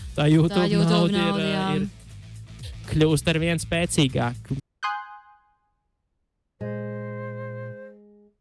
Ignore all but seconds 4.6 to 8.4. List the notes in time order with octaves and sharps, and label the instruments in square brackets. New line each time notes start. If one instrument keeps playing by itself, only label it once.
[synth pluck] G#5 C6 D#6 F#6 G6
[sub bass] A#2 [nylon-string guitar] G#3 [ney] C5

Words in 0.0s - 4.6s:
Tā YouTube, Tā YouTube nauda, nauda, ir, jā. ir kļūst ar vien spēcīgāk.